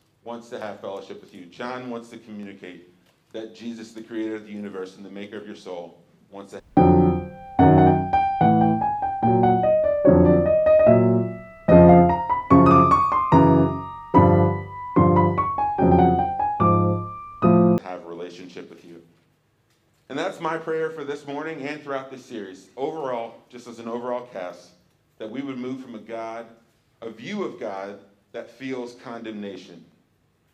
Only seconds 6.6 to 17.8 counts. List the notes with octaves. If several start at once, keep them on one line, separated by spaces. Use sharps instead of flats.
F2 D3 F#3 G5
F#2 D#3 F#3 F#5
F#5
G5
G5
A2 E3 F#5
G5
G#5
G5
A#2 F#3 G5
F#5
D#5
D5
F2 D3 F#3 C#5
C#5
D5
D#5
D#5
D#5
A#2 F#3 E5
F2 C#3 F3 D#5
F5
A#5
B5
F#2 C#3 F3 C#6
D#6
D6
C#6
C6
F#2 C#3 E3 A#5
G2 D3 F3 B5
G2 D3 F3 C6
B5
C#6
G#5
F2 C#3 F#3 G5
G5
F#5
G5
G#5
G#2 F3 D6
A2 F3 D#6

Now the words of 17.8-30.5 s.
have a relationship with you. And that's my prayer for this morning and throughout this series. Overall, just as an overall cast, that we would move from a God, a view of God that feels condemnation,